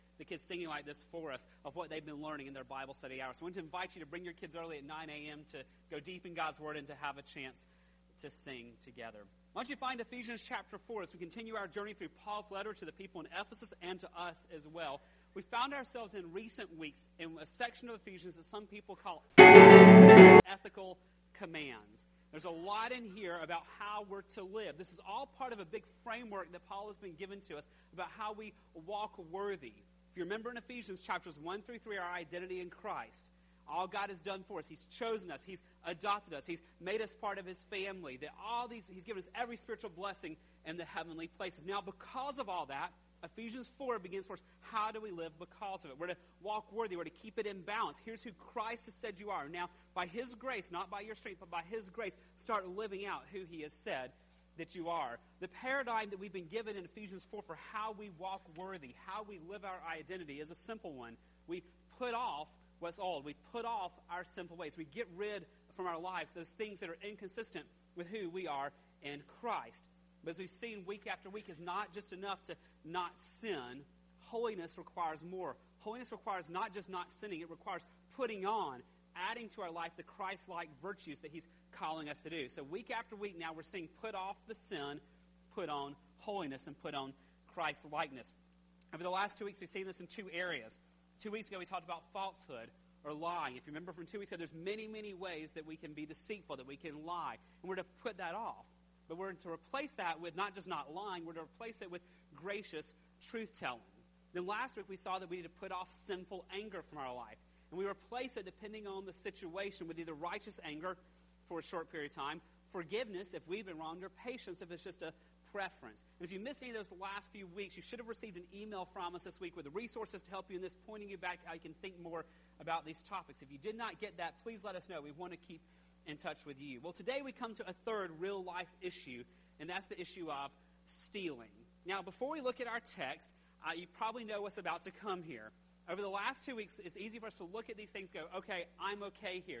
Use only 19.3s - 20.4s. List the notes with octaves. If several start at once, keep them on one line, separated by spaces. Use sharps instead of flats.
A2 F#4 G#4
F#3 G4 A4
F#3 G4 A4
A2
A2
A4
F#3 F#4 G#4